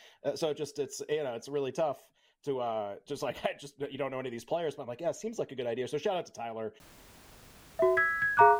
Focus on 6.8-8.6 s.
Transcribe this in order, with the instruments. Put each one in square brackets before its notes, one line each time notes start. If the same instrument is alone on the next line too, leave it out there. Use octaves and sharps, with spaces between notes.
[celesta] F#4 E5
E6 G#6 B6
G#6
G#4 F5 A#5 D6 F#6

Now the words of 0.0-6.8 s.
Uh, so just it's you know it's really tough to uh just like I just you don't know any of these players, but I'm like, yeah, seems like a good idea. So shout out to Tyler.